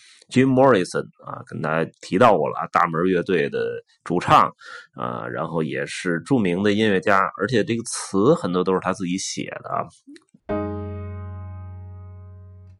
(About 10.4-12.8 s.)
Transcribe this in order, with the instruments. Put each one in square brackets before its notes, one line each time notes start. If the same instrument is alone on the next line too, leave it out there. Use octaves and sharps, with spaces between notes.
[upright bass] F#2 [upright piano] G#3 D#4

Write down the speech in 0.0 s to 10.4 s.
，Jim Morrison 啊，跟大家提到过了啊，大门乐队的 主唱啊，然后也是著名的音乐家，而且这个词很多都是他自己写的啊。